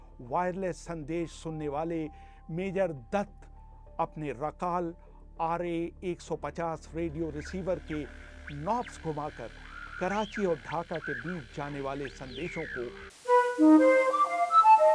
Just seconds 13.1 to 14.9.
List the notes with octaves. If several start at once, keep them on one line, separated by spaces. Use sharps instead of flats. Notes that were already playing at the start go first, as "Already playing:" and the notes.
B4
D#4
C5
D6
F5
E6
A5
D#5